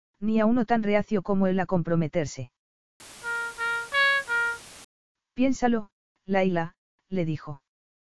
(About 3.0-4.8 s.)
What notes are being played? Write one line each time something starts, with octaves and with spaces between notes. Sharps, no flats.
A#4
A#4
C#5
A#4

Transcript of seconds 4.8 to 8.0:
Piénsalo, Laila, le dijo.